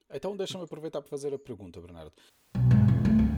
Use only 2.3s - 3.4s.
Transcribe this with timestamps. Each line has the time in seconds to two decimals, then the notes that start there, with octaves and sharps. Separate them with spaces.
2.55 B1
2.71 G#2
2.88 E2
3.05 A3
3.19 D2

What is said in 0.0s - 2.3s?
Então deixa-me aproveitar para fazer a pergunta, Bernardo.